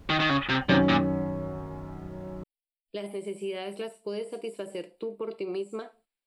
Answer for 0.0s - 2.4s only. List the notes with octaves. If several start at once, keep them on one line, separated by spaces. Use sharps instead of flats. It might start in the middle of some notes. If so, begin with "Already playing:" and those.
D#3
D#3
C#3
C3
F#2 C3 D#3 F#3 C#4
A#2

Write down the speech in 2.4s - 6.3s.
¿Las necesidades las puedes satisfacer tú por ti misma?